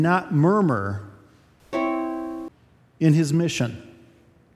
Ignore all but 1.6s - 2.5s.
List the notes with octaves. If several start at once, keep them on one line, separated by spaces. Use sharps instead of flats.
C4 E4 C#5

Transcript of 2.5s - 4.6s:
in his mission.